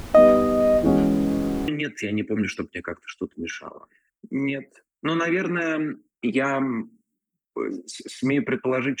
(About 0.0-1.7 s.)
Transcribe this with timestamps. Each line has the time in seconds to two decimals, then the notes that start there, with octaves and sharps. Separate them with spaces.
0.14 G3 B3 D#4 D#5
0.83 E3 G#3 C#4 F#4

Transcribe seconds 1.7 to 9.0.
нет, я не помню, чтобы мне как-то что-то мешало. Нет. Ну, наверное, я э, смею предположить,